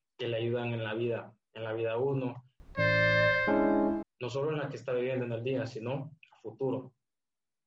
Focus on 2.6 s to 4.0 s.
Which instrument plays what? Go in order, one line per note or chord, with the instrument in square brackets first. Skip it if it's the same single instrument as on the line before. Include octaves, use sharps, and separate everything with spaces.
[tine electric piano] A1 [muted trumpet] C5 [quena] D5
[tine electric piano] G#3 C#4 D4 [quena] E4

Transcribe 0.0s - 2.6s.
que le ayudan en la vida, en la vida uno,